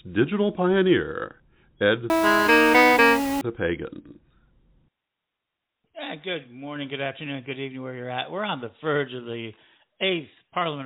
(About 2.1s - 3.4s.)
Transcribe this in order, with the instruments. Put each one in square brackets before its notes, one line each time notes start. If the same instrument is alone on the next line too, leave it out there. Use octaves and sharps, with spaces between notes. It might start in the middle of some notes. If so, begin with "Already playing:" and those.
Already playing: [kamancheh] E4
[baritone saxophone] G#3
[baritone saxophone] A#3 [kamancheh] D#4
[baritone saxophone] B3
[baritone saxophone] A#3 [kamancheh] C#4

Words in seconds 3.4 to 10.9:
the Pagan. Yeah, good morning, good afternoon, good evening, where you're at. We're on the verge of the eighth Parliament